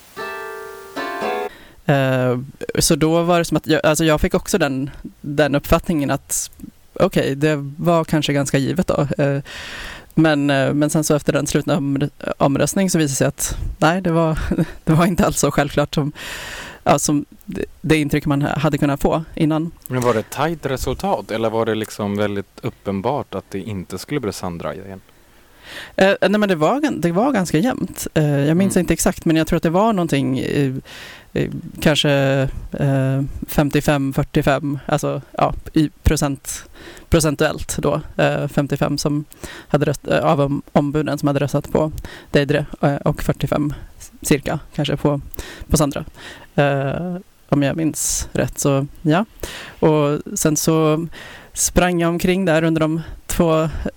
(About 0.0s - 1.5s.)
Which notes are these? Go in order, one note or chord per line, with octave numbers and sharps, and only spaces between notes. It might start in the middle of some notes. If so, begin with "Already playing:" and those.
G4 A4 A#4 E5
D4 E4 F4 G4 A4 C#5
A3 B3 G#4 C#5 E5 F5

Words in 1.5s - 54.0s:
Eh, så då var det som att jag, alltså jag fick också den, den uppfattningen att okej, okay, det var kanske ganska givet då. Men, men sen så efter den slutna omröstningen så visade det sig att nej, det var, det var inte alls så självklart som, ja, som det intryck man hade kunnat få innan. Men var det ett tajt resultat eller var det liksom väldigt uppenbart att det inte skulle bli Sandra igen? Eh, nej men det var, det var ganska jämnt. Eh, jag minns mm. inte exakt men jag tror att det var någonting eh, Eh, kanske eh, 55-45, alltså ja, i procent, procentuellt då. Eh, 55 som hade röst, av ombuden som hade röstat på Deidre och 45 cirka kanske på, på Sandra. om jag minns rätt så ja. Och sen så sprang jag omkring där under de två